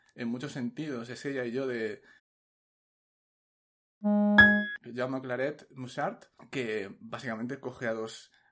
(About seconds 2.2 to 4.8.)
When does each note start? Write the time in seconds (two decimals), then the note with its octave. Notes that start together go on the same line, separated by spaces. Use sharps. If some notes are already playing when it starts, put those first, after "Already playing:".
4.04 G#3
4.38 G#6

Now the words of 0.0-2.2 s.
en muchos sentidos. Es ella y yo de